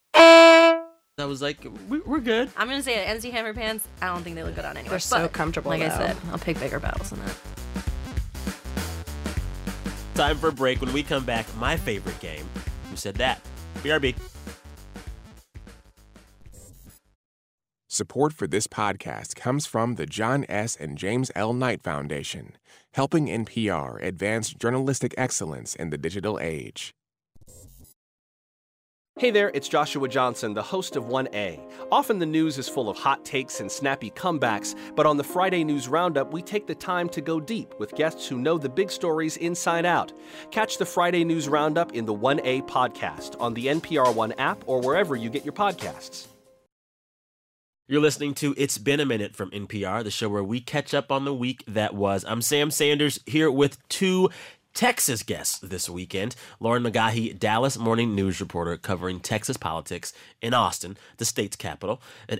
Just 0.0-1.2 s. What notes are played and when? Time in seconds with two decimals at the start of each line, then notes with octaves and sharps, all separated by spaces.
0.16 E4